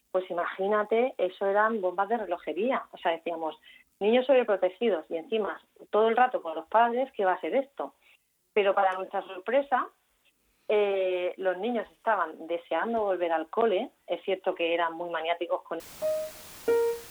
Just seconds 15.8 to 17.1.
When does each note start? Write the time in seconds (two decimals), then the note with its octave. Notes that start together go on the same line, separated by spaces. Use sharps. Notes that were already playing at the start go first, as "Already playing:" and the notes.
16.02 D#5
16.68 A#4